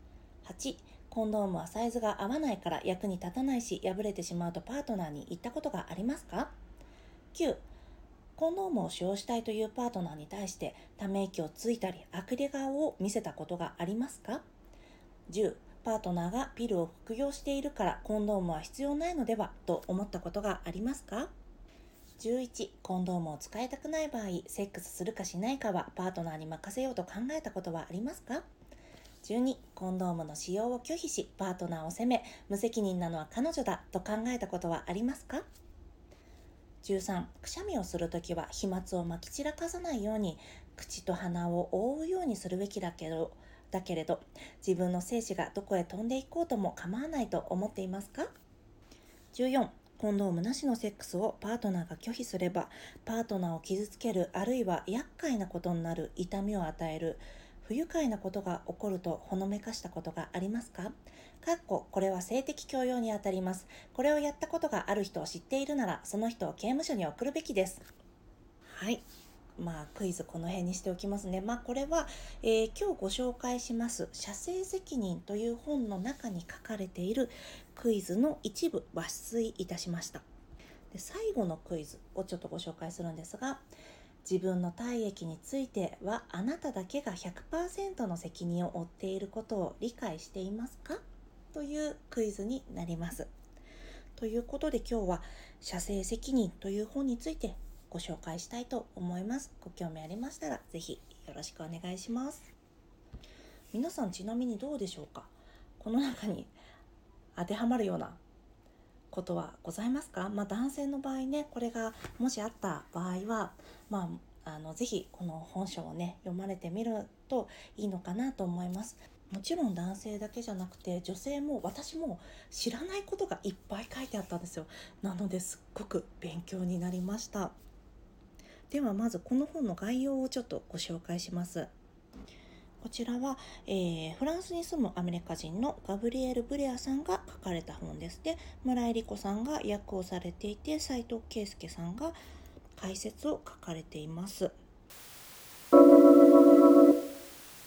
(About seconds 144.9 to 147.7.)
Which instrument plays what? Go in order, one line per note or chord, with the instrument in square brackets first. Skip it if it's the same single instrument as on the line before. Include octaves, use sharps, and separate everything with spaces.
[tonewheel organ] C#4 D4 F4 B4 C#5 E5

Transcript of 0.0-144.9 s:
8、コンドームはサイズが合わないから役に立たないし、破れてしまうとパートナーに言ったことがありますか ?9、コンドームを使用したいというパートナーに対して、ため息をついたり、アクリ顔を見せたことがありますか ?10、パートナーがピルを服用しているからコンドームは必要ないのではと思ったことがありますか？11、コンドームを使いたくない場合、セックスするかしないかはパートナーに任せようと考えたことはありますか？12、コンドームの使用を拒否し、パートナーを責め、無責任なのは彼女だと考えたことはありますか？13、くしゃみをするときは飛沫をまき散らかさないように、口と鼻を覆うようにするべきだけど、だけれど、自分の精子がどこへ飛んでいこうとも構わないと思っていますか ?14、コンドームなしのセックスをパートナーが拒否すれば、パートナーを傷つける、あるいは厄介なことになる、痛みを与える、不愉快なことが起こるとほのめかしたことがありますか？かっこ、これは性的強要にあたります。これをやったことがある人を知っているなら、その人を刑務所に送るべきです。はい。まあ、クイズこの辺にしておきますね。まあ、これは、えー、今日ご紹介します、射精責任という本の中に書かれているクイズの一部抜粋いたしました。で最後のクイズをちょっとご紹介するんですが、自分の体液についてはあなただけが100%の責任を負っていることを理解していますか？というクイズになります。ということで今日は射精責任という本についてご紹介したいと思います。ご興味ありましたら、ぜひよろしくお願いします。皆さんちなみにどうでしょうか？この中に当てはまるようなことはございますか？まあ男性の場合ね、これがもしあった場合は、まあ、あの、ぜひこの本書をね、読まれてみるといいのかなと思います。もちろん男性だけじゃなくて女性も私も知らないことがいっぱい書いてあったんですよ。なのですっごく勉強になりました。ではまずこの本の概要をちょっとご紹介します。こちらは、えー、フランスに住むアメリカ人のガブリエル・ブレアさんが書かれた本です。で、村井理子さんが訳をされていて、斎藤圭介さんが解説を書かれています。